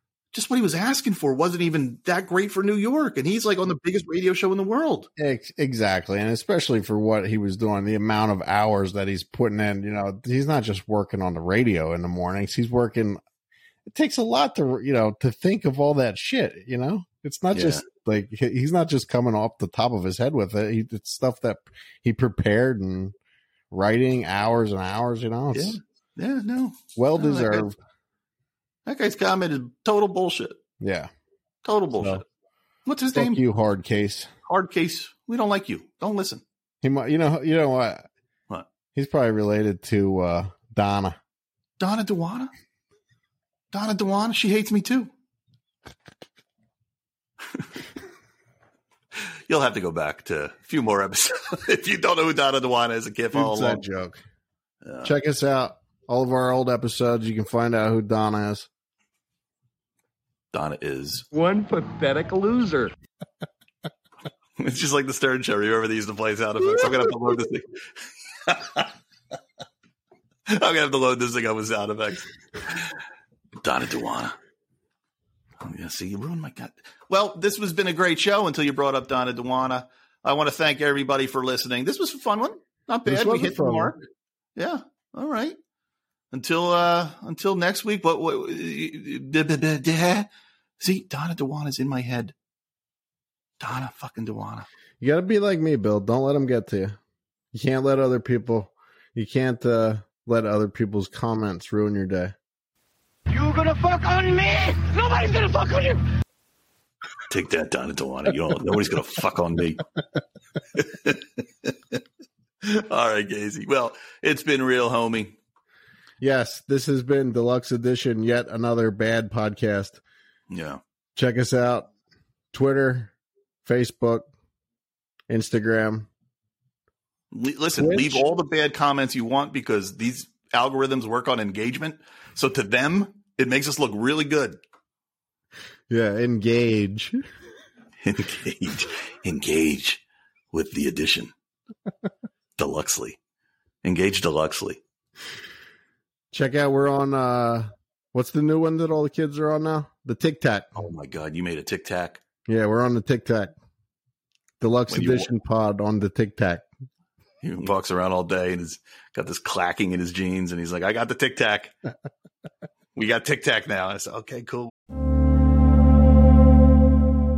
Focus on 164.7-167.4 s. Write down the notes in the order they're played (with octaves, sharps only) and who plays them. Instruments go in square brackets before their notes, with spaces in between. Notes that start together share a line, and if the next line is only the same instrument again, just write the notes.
[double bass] D2 C4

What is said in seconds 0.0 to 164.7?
just what he was asking for wasn't even that great for New York. And he's like on the biggest radio show in the world. Exactly. And especially for what he was doing, the amount of hours that he's putting in, you know, he's not just working on the radio in the mornings. He's working, it takes a lot to, you know, to think of all that shit, you know, it's not Yeah. just like, he's not just coming off the top of his head with it. He, it's stuff that he prepared and writing hours and hours, you know, it's Yeah, no. well No, that guy- deserved. That guy's comment is total bullshit. Yeah. Total bullshit. What's his name? you, hard case. Hard case. We don't like you. Don't listen. He might, you know, you know what? What? He's probably related to, uh, Donna. Donna Dewana? Donna Dewana? She hates me too. you'll have to go back to a few more episodes if you don't know who Donna Dewana is. A kid Inside along. joke. Check us out. All of our old episodes. You can find out who Donna is. Donna is. One pathetic loser. It's just like the Stern Show. Remember they used to play sound effects. I'm gonna have to load this thing. I'm gonna have to load this thing up with sound effects. Donna Dewana. I'm oh, gonna see you ruined my god. Well, this has been a great show until you brought up Donna Dewana. I want to thank everybody for listening. This was a fun one. Not bad. We hit the mark. Yeah. All right. Until uh until next week. What? what see, Donna Dewana's in my head. Donna fucking Dewana. You got to be like me, Bill. Don't let them get to you. You can't let other people. You can't uh, let other people's comments ruin your day. You gonna fuck on me? Nobody's gonna fuck on you. Take that, Donna Dewana. You don't. Nobody's gonna fuck on me. All right, Casey. Well, it's been real, homie. Yes, this has been deluxe edition. Yet another bad podcast. Yeah. Check us out: Twitter, Facebook, Instagram. Le- listen, Twitch. leave all the bad comments you want because these algorithms work on engagement. So to them, it makes us look really good. Yeah, engage. Engage, engage with the addition. Deluxely, engage deluxely. Check out. We're on. uh What's the new one that all the kids are on now? The Tic Tac. Oh my God, you made a tic tac. Yeah, we're on the Tic Tac. Deluxe When you- edition pod on the Tic Tac. He walks around all day and he's got this clacking in his jeans, and he's like, "I got the tic tac. we got tic tac now." I said, "Okay, cool.